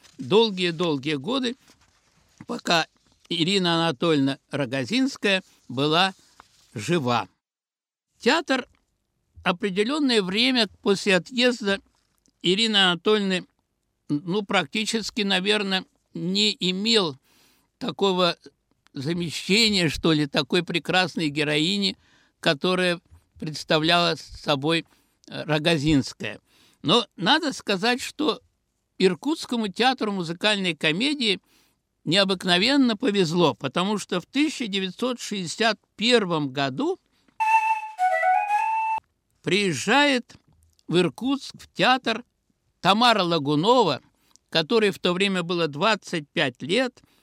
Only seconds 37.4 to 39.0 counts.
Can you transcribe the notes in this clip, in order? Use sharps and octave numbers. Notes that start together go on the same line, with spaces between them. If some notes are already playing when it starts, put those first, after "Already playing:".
Already playing: A5
F#5
E5
F#5
G#5
G#5
A5